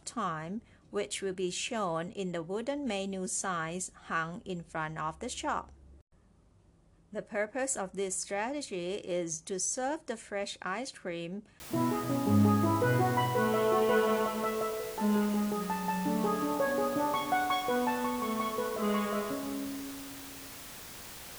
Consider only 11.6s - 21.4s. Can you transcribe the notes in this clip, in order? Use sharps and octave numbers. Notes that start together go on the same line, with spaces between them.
B2 E4
G#4
C#4
G#2 G#4
G#4
E4
B2 B4
F#4
B5
A3 B4
E5
F#4
B4
E5
E5
E5
E5
B4
G#3 A5
G#4
G#4
F#3 G#4
A5
A5
A3 D4
G#4
D4
B3 C#5
G#4
D4
C#6
F#5
C#6
B3 B4
A5
C#6
A3 C#6
C#6
B4
G#3 E5
C#6
E5
C#4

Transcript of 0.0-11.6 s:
time, which will be shown in the wooden menu signs hung in front of the shop. The purpose of this strategy is to serve the fresh ice cream